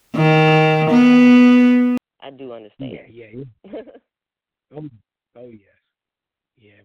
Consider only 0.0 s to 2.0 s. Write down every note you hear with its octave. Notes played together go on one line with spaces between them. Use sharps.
D#3
B3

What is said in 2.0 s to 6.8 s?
I do understand. Yeah, yeah, yeah. Oh, oh yes, yeah.